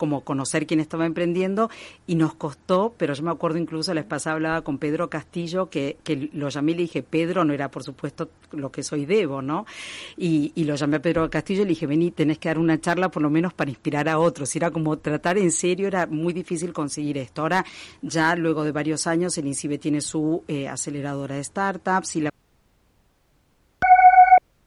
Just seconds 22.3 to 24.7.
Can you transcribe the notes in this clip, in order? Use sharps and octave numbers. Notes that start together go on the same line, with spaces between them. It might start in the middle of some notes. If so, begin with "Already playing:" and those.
F#5